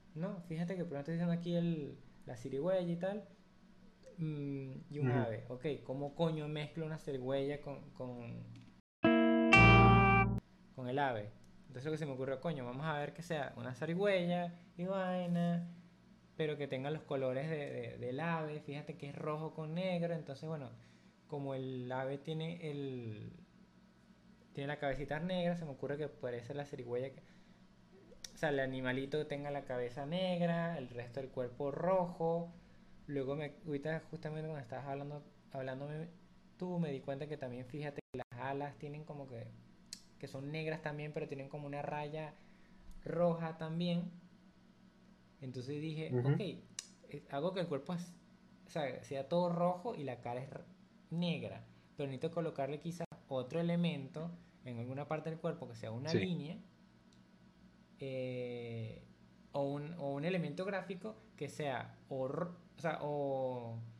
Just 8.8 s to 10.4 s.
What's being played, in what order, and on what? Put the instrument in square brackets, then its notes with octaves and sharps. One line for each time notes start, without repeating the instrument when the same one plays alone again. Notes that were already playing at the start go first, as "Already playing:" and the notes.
[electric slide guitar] A#3 E4
[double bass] A#1 G3 [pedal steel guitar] G4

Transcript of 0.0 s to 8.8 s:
¿no? Fíjate que por ejemplo estoy diciendo aquí el, la cirigüeya y tal, mm, y un ave. Ok, ¿cómo coño mezclo una zarigüeya con, con,